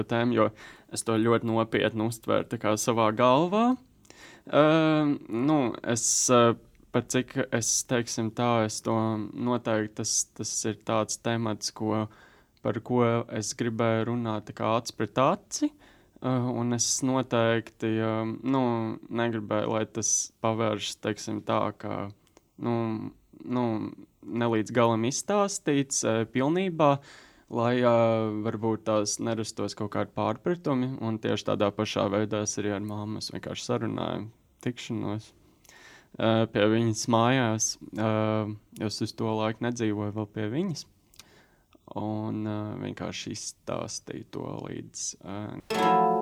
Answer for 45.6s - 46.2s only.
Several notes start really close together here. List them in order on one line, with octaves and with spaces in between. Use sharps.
A3 F#3 E4 F3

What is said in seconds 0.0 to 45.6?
tēmu, jo es to ļoti nopietni uztvēru savā galvā. Uh, nu, es, uh, pat cik es teiksim tā, es to noteikti tas, tas ir tāds temats, ko, par ko es gribēju runāt acs pret aci. Uh, un es noteikti uh, nu, negribēju, lai tas pavēršas tā, ka nu, nu, nelīdz galam izstāstīts uh, pilnībā. Uh, lai uh, varbūt tās nerastos kaut kādi pārpratumi. Un tieši tādā pašā veidā es arī ar māmu vienkārši sarunājam tikšanos uh, pie viņas mājās. Uh, es uz to laiku nedzīvoju vēl pie viņas. Un uh, vienkārši izstāstīju to līdz uh,